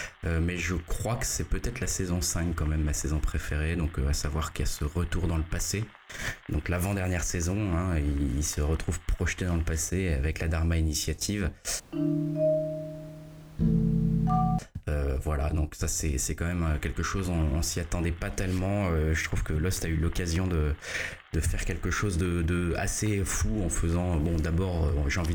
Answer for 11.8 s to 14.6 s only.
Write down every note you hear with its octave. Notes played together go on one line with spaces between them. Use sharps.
D#3 D4 E4
D#5
F1 E3 A3
F#5 D6